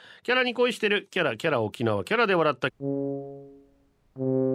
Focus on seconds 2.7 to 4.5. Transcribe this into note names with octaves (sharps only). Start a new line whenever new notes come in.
C#3
C3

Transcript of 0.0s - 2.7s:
キャラに恋してる。キャラ、キャラ沖縄。キャラで笑った。